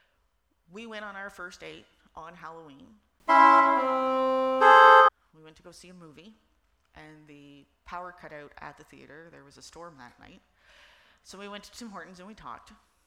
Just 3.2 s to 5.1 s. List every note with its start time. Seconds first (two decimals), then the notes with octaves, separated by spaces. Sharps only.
3.28 C#4 E4 E5 C6
3.76 C4
4.61 G#4 A4 C5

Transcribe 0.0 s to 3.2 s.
We went on our first date on Halloween.